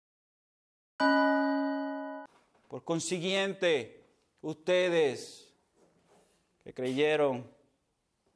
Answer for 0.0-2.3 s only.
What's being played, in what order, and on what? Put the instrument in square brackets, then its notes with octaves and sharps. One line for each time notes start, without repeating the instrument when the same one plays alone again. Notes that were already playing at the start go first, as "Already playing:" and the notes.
[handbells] C#4 D#5 B5 F#6